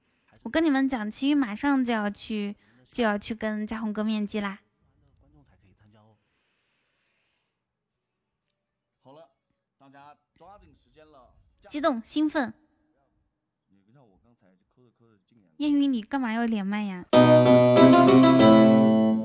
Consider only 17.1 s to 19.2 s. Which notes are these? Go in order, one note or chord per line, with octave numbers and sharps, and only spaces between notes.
B2 D#4
B2
C3 E4
F4
C3 F#4
E4
A2 E4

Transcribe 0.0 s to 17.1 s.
我跟你们讲，奇遇马上就要去，就要去跟嘉宏哥面基啦。好了，大家抓紧时间了。激动兴奋。烟雨，你干嘛要连麦呀？